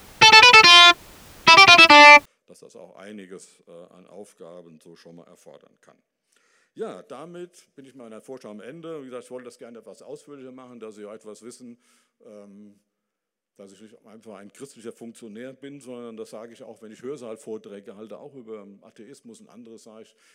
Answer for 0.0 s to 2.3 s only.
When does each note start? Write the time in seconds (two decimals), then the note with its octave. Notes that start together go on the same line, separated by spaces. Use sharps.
0.22 A4
0.33 A4
0.43 B4
0.54 A4
0.64 F4
1.48 E4
1.58 G4
1.69 F4
1.79 E4
1.90 D4